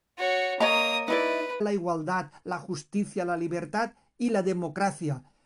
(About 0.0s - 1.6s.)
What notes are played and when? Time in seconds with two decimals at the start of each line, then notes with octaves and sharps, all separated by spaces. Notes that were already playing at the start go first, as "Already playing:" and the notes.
0.18 F#4 C#5
0.60 A#3 C#5 D#5 A#5 D#6
1.08 D#4 E4 B4 D5